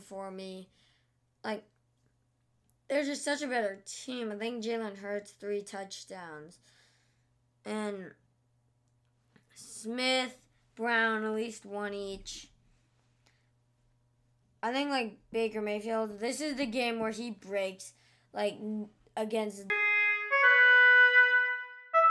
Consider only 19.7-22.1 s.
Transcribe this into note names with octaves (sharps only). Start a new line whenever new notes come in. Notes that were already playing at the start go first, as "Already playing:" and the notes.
Already playing: G#4
C#5
B4
E5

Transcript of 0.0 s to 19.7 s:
for me. Like they're just such a better team. I think Jalen Hurts three touchdowns. And Smith, Brown, at least one each. I think like Baker Mayfield, this is the game where he breaks like against